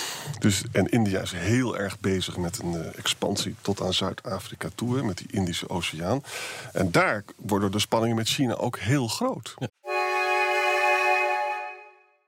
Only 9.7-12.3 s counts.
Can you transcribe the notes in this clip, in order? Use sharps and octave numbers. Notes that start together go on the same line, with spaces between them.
F#4 G#4 D5 G#5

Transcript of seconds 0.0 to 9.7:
Dus, en India is heel erg bezig met een eh, expansie tot aan Zuid-Afrika toe, hè, met die Indische Oceaan. En daar worden de spanningen met China ook heel groot.